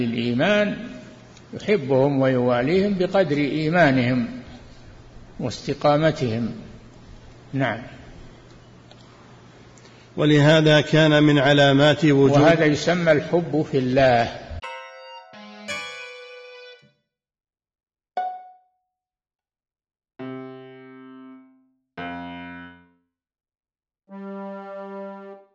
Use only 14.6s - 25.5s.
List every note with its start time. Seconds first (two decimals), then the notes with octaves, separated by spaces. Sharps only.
14.63 C5 E5 F#5 A#5
15.34 G#3
15.68 B4 D5 G#5 C#6
18.17 F#5
20.19 C3
21.97 F2
24.10 G3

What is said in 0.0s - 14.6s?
الإيمان يحبهم ويواليهم بقدر إيمانهم واستقامتهم. نعم. ولهذا كان من علامات وجود وهذا يسمى الحب في الله.